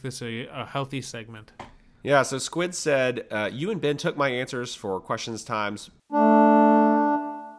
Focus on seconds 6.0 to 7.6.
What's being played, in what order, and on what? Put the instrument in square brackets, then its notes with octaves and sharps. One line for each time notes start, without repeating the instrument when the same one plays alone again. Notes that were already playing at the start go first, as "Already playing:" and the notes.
[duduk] A3 [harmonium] D4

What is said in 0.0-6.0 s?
this a, a healthy segment. Yeah, so Squid said, uh, You and Ben took my answers for questions times.